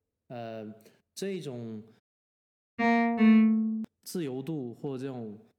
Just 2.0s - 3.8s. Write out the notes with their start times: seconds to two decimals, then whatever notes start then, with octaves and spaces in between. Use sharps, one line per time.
2.79 A#3
3.18 A3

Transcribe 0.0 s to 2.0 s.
呃，这种